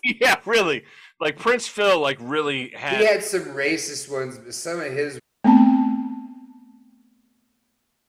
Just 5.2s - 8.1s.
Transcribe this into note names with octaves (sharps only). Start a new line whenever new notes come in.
A3 B3 C4 A5